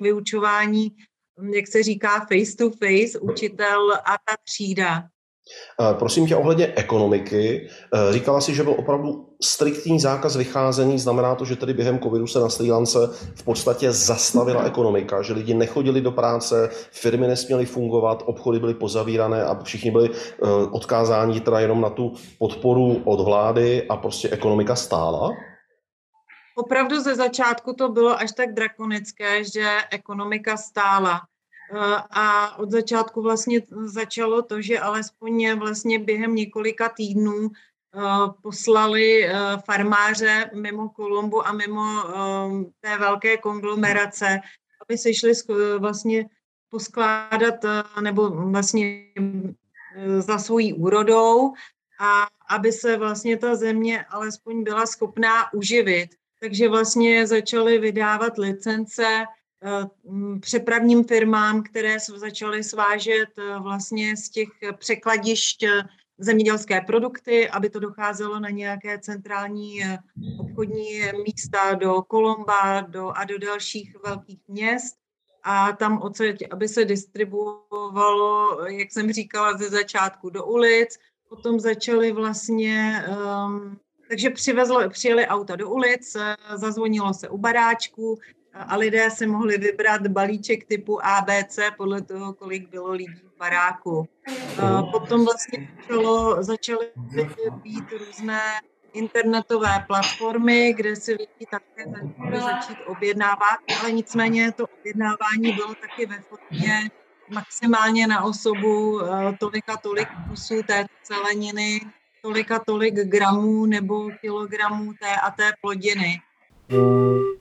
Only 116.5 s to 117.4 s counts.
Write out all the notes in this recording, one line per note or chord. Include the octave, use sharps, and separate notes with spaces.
B2 G4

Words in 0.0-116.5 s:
vyučování, jak se říká, face to face, učitel a ta třída. Prosím tě ohledně ekonomiky. Eh, říkala si, že byl opravdu striktní zákaz vycházení. Znamená to, že tedy během covidu se na Sri Lance v podstatě zastavila ekonomika, že lidi nechodili do práce, firmy nesměly fungovat, obchody byly pozavírané a všichni byli eh, odkázáni teda jenom na tu podporu od vlády a prostě ekonomika stála? Opravdu ze začátku to bylo až tak drakonické, že ekonomika stála. A od začátku vlastně začalo to, že alespoň vlastně během několika týdnů poslali farmáře mimo Kolumbu a mimo té velké konglomerace, aby se šli vlastně poskládat nebo vlastně za svojí úrodou a aby se vlastně ta země alespoň byla schopná uživit. Takže vlastně začali vydávat licence Eh, přepravním firmám, které začaly svážet eh, vlastně z těch překladišť eh, zemědělské produkty, aby to docházelo na nějaké centrální obchodní místa do Kolomba do, a do dalších velkých měst. A tam odsaď, aby se distribuovalo, jak jsem říkala, ze začátku do ulic. Potom začaly vlastně, um, takže přivezlo, přijeli auta do ulic, zazvonilo se u baráčku, a lidé si mohli vybrat balíček typu ABC podle toho, kolik bylo lidí v baráku. A potom vlastně začalo, začaly být různé internetové platformy, kde si lidi také mohli začít objednávat, ale nicméně to objednávání bylo taky ve formě maximálně na osobu eh, tolika tolik kusů té celeniny, tolika tolik gramů nebo kilogramů té a té plodiny.